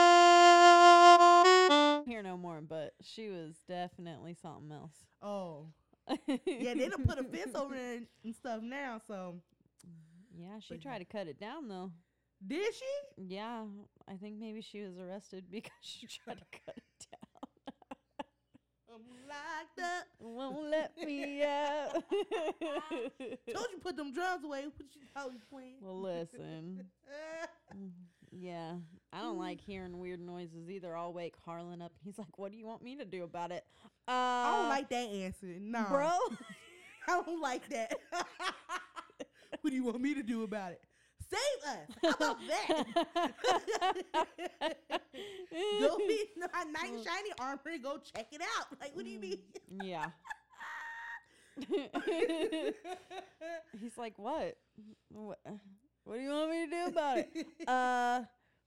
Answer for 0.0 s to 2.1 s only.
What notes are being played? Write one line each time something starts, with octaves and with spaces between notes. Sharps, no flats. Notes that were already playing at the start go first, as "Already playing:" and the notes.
Already playing: F4
F4
F#4
D4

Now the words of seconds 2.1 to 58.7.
here no more but she was definitely something else oh. Yeah, they done put a fence over there and, and stuff now, so. yeah she But- tried to cut it down though Did she? yeah i think maybe she was arrested because she tried to cut it down Locked up. won't let me out Told you put them drums away. What you you playing? well listen yeah I don't like hearing weird noises either. I'll wake Harlan up he's like, What do you want me to do about it? Uh, I don't like that answer. No, bro. I don't like that. what do you want me to do about it? Save us. How about that? go be knight in shiny armor and go check it out. Like, what do you mean? yeah. he's like, What? What? What do you want me to do about it? Uh,